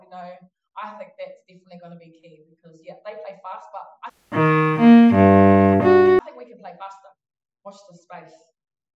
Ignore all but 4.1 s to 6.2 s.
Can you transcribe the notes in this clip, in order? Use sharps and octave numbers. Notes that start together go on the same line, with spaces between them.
D#3
A#3
G2
F#4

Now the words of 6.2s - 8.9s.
think we can play faster. Watch the space.